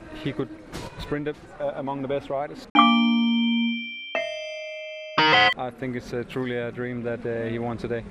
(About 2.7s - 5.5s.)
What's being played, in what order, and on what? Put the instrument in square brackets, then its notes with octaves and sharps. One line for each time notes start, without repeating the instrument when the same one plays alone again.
[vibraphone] A#3 [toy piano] D4 F5 D6 [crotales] D7 G7
[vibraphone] D#5 [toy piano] E5 [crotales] C7 E7
[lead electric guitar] D#4 A#4
[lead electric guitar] C5 F#5 [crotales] B6 G7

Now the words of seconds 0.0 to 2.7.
he could sprint uh, among the best riders.